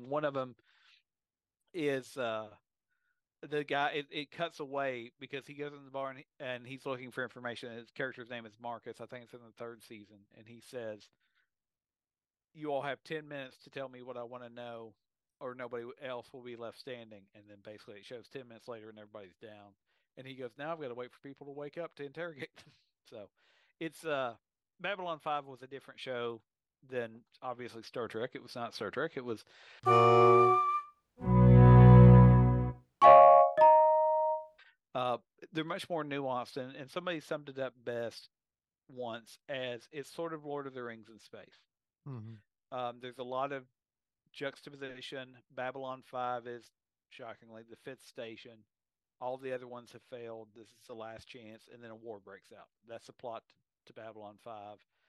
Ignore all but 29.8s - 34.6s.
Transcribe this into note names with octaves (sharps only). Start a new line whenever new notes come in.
A#2 F#4 D6
B1 F#3 B3
C#5 D#5 F5 G#5 C#6
D#5 A#5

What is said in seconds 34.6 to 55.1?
uh, they're much more nuanced, and, and somebody summed it up best once as it's sort of Lord of the Rings in space. Mhm. Um, there's a lot of juxtaposition. Babylon 5 is shockingly the fifth station. All the other ones have failed. This is the last chance, and then a war breaks out. That's the plot to, to Babylon 5.